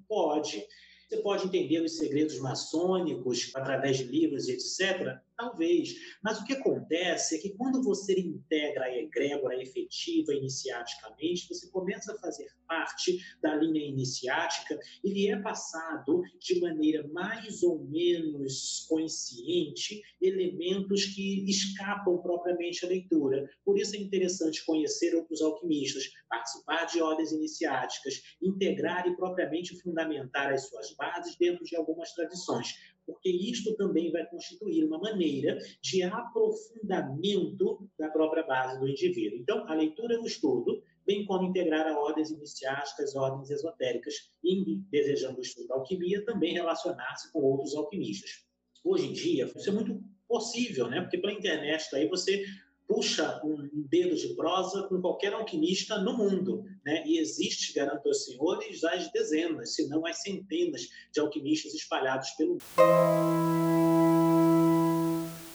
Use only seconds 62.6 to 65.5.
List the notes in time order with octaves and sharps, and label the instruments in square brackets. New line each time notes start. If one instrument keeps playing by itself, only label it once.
[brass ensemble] E3 E4 [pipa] C5 D#5